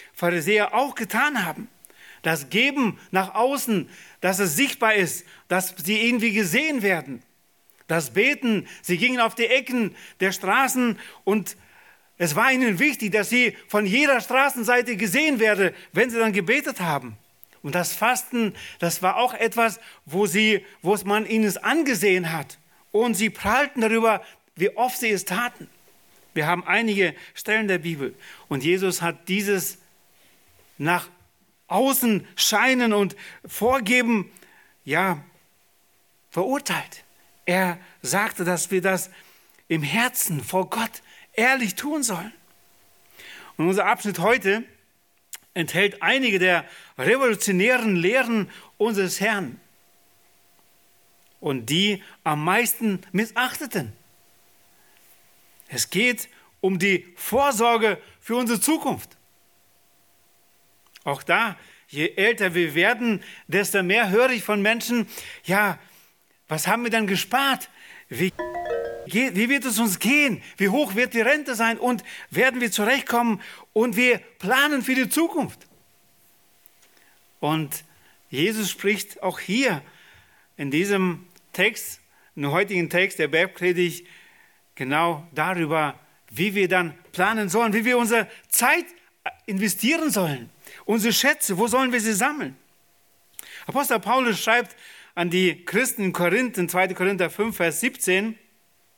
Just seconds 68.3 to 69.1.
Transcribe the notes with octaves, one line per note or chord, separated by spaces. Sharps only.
F4 D#5
F5
D#5
A#4 C#5 E5
D5